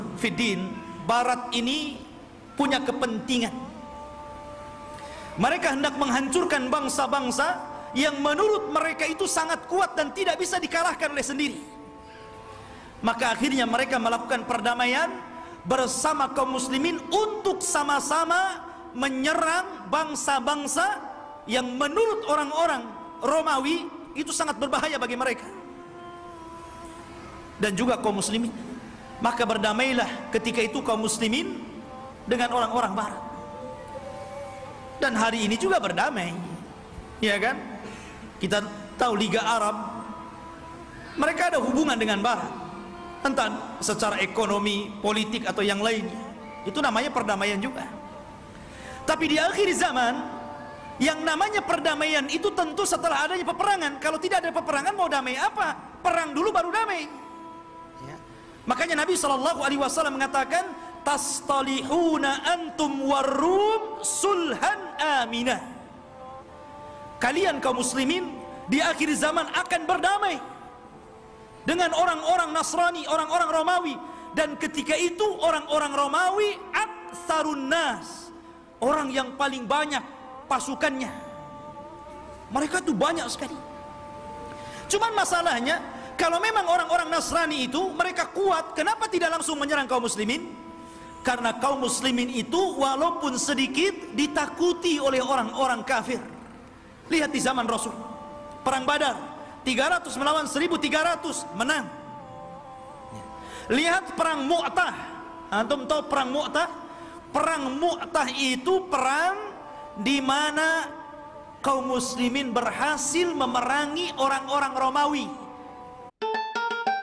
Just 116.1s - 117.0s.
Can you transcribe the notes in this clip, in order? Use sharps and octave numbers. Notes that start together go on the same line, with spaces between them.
A4
A5
A#4
A#4
G5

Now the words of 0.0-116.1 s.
fiddin Barat ini punya kepentingan. Mereka hendak menghancurkan bangsa-bangsa yang menurut mereka itu sangat kuat dan tidak bisa dikalahkan oleh sendiri. Maka akhirnya mereka melakukan perdamaian bersama kaum muslimin untuk sama-sama menyerang bangsa-bangsa yang menurut orang-orang Romawi itu sangat berbahaya bagi mereka dan juga kaum muslimin. Maka berdamailah ketika itu kaum muslimin dengan orang-orang barat. Dan hari ini juga berdamai ya kan? Kita tahu Liga Arab mereka ada hubungan dengan barat. Entah secara ekonomi, politik atau yang lainnya. Itu namanya perdamaian juga. Tapi di akhir zaman yang namanya perdamaian itu tentu setelah adanya peperangan. Kalau tidak ada peperangan mau damai apa? Perang dulu baru damai Makanya Nabi Shallallahu Alaihi Wasallam mengatakan, tastalihuna antum warum sulhan aminah. Kalian kaum muslimin di akhir zaman akan berdamai dengan orang-orang Nasrani, orang-orang Romawi dan ketika itu orang-orang Romawi aksarun nas, orang yang paling banyak pasukannya. Mereka tuh banyak sekali. Cuman masalahnya kalau memang orang-orang Nasrani itu mereka kuat, kenapa tidak langsung menyerang kaum muslimin? Karena kaum muslimin itu walaupun sedikit ditakuti oleh orang-orang kafir. Lihat di zaman Rasul. Perang Badar, 300 melawan 1300 menang. Lihat perang Mu'tah. Antum tahu perang Mu'tah? Perang Mu'tah itu perang di mana kaum muslimin berhasil memerangi orang-orang Romawi